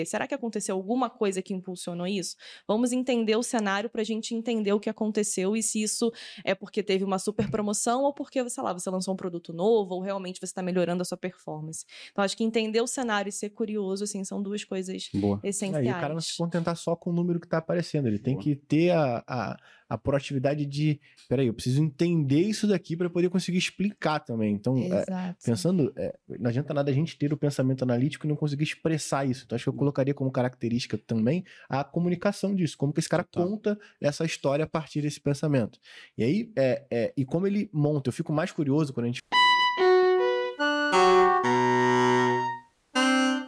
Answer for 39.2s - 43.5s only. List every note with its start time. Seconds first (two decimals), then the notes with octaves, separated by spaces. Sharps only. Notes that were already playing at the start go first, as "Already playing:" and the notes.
39.32 B5
39.78 F#4
40.19 B4
40.60 D4 F#6
40.92 F#3 F#4 G4
41.44 B2 A#5
42.96 C4 D4 G6